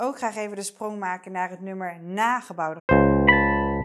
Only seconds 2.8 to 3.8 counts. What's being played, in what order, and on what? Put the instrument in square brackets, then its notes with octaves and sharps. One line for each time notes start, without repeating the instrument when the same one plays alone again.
[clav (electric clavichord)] C#2 C5
[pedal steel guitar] A5 B5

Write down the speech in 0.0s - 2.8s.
ook graag even de sprong maken naar het nummer nagebouwde